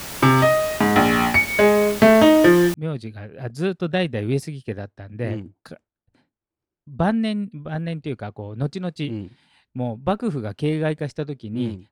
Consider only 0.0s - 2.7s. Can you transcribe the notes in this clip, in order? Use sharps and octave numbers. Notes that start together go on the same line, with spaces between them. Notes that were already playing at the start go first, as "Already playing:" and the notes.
C3
D#5
G#2
A#1
C#7
G#3
A3
D#4
F3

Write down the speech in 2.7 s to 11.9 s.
名字が、あずっと代々上杉家だったんで、晩年晩年というかこう後々、うん。もう幕府が形骸化した時に、うん。